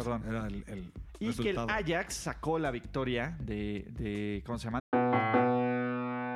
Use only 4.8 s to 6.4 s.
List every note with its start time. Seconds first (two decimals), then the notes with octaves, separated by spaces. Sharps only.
4.93 B2
5.13 A2
5.34 B2